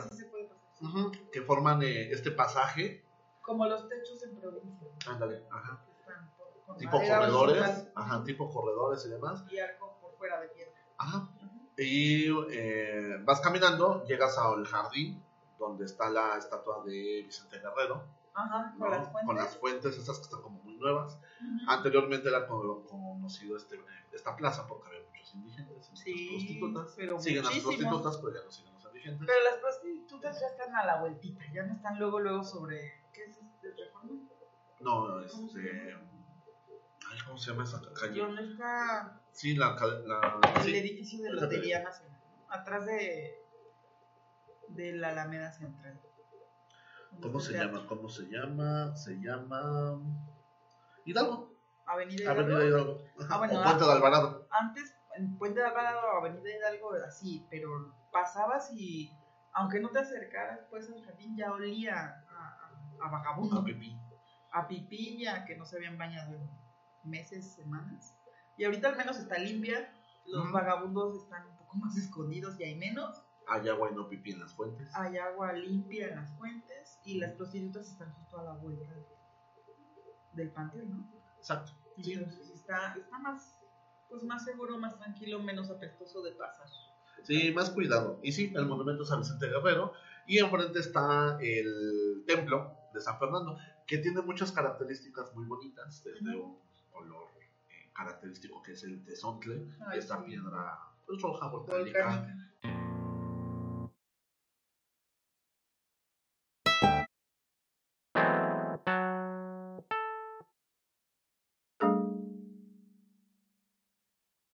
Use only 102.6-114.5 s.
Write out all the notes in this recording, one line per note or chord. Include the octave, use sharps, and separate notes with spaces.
F2 A#2
E5
D2 G5
E3 F#3 G#3 A3 B3 C4
F#3 F#5 A5
A4
G3 A3 D4 G#4 A4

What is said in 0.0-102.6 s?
Sí se puede pasar. sí. ujú, que forman eh, este pasaje. Como los techos en provincia. Ándale, ajá. que están por- con Tipo corredores, ajá, tipo corredores y demás. y arco por fuera de piedra. Ajá. Y eh, vas caminando, llegas al jardín donde está la estatua de Vicente Guerrero, Ajá, ¿no? con las fuentes. con las fuentes esas que están como muy nuevas. Anteriormente era co- conocido este, esta plaza porque había muchos indigentes, Sí, prostitutas. pero siguen las muchísimos. prostitutas, pero ya no siguen los indigentes. Pero las prostitutas ya están a la vueltita, ya no están luego, luego sobre. ¿Qué es este reforma? No, ¿Cómo se este. Ay, ¿Cómo se llama esa calle? ¿Dónde está Sí, la. la el sí. edificio de. Lotería Nacional? Atrás de. de la Alameda Central. ¿Dónde ¿Cómo se teatro? llama? ¿Cómo se llama? Se llama. Hidalgo. Avenida Hidalgo. Avenida Hidalgo. Ah, bueno, o Puente de Alvarado. Antes, en Puente de Alvarado o Avenida Hidalgo, así, pero pasabas y, aunque no te acercaras, pues el jardín ya olía a, a, a vagabundo, A pipí. a pipí ya que no se habían bañado en meses, semanas. Y ahorita al menos está limpia, los vagabundos están un poco más escondidos y hay menos. Hay agua y no pipí en las fuentes. Hay agua limpia en las fuentes y las prostitutas están justo a la vuelta de- del panteón, ¿no? Exacto. Sí. Entonces está, está más, pues más seguro, más tranquilo, menos apestoso de pasar. Sí, más cuidado. Y sí, el monumento es San Vicente Guerrero. Y enfrente está el templo de San Fernando, que tiene muchas características muy bonitas, desde un color eh, característico que es el tesontle, Ay, esta sí. piedra pues, roja volcánica, Volcánica.